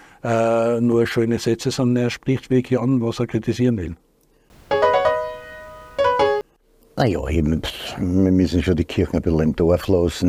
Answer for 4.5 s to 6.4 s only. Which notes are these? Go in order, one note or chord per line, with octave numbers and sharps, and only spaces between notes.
G#4 C#5
B4 D#5
C#5 F#5
B4 D#5
C#5
B4
G#4 C#5